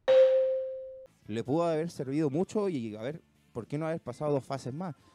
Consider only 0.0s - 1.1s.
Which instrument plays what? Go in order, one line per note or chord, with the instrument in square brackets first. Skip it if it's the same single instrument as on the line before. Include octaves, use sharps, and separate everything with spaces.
[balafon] C5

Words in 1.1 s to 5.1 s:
le pudo haber servido mucho y a ver, ¿por qué no haber pasado dos fases más?